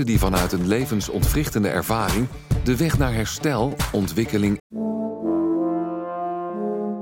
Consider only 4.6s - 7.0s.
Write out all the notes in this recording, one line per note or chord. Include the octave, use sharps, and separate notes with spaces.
A#1 A3
F2 E4
F3
F5
G#3